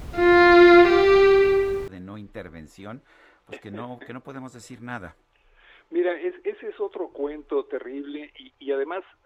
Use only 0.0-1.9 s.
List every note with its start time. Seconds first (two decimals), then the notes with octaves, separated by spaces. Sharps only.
0.17 F4
0.88 G4